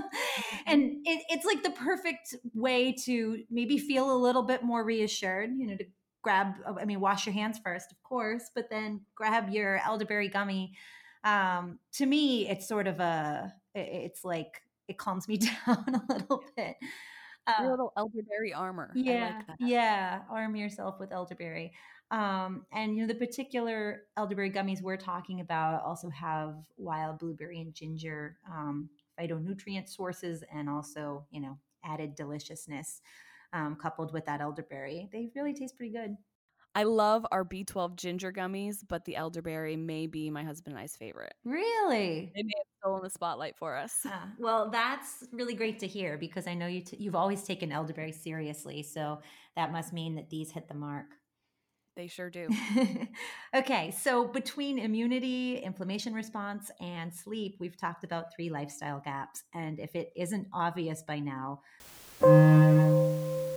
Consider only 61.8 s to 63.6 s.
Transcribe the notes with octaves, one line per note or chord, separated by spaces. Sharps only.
D#3 C5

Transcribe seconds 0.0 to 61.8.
Mm-hmm. and it, it's like the perfect way to maybe feel a little bit more reassured, you know, to grab, I mean, wash your hands first, of course, but then grab your elderberry gummy. Um, to me, it's sort of a, it's like, it calms me down a little bit. Uh, Your little elderberry armor. Yeah, like yeah. Arm yourself with elderberry. Um, and you know the particular elderberry gummies we're talking about also have wild blueberry and ginger um, phytonutrient sources, and also you know added deliciousness um, coupled with that elderberry. They really taste pretty good. I love our B12 ginger gummies, but the elderberry may be my husband and I's favorite. Really? They may have stolen the spotlight for us. Well, that's really great to hear because I know you t- you've always taken elderberry seriously. So that must mean that these hit the mark. They sure do. okay, so between immunity, inflammation response, and sleep, we've talked about three lifestyle gaps. And if it isn't obvious by now,